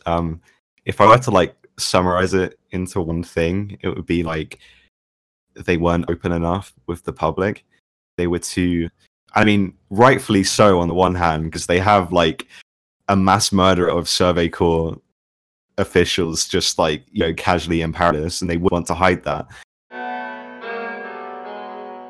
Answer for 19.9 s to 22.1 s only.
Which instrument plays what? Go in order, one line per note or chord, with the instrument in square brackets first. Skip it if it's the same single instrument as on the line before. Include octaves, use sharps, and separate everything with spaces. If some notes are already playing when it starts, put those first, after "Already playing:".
Already playing: [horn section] B2 F#3 A3 B3
B2 F#3 G#3 A#3
G3 A3
G#3